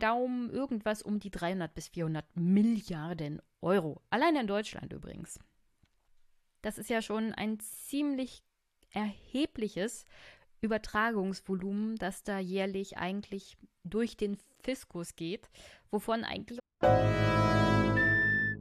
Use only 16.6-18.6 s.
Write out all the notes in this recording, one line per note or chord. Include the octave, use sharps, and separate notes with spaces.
G#1 A2 E4 C5 D5 D#5 F#5
A6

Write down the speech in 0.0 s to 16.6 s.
Daumen irgendwas um die 300 bis 400 Milliarden Euro. Allein in Deutschland übrigens. Das ist ja schon ein ziemlich erhebliches Übertragungsvolumen, das da jährlich eigentlich durch den Fiskus geht, wovon eigentlich